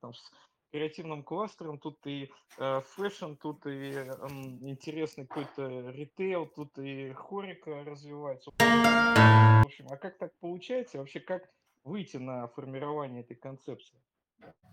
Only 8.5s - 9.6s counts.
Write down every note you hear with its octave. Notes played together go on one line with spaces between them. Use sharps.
A#3
F5
A2